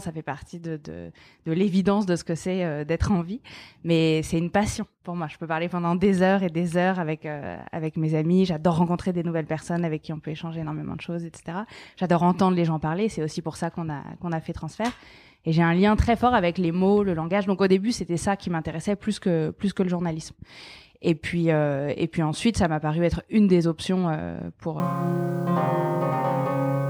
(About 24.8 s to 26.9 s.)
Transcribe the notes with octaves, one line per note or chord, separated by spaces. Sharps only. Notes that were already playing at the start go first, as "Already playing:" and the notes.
Already playing: C#3 F3
F3
C3 D#3
C#3
C3
C#3
C#3